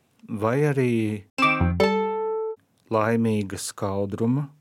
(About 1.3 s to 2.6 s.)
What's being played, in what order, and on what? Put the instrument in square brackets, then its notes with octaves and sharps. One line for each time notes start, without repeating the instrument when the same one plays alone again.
[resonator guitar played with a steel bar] D#3 C4 [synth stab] D6 E7
[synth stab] F2
[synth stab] G3 [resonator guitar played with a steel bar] A4 A5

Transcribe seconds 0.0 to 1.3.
vai arī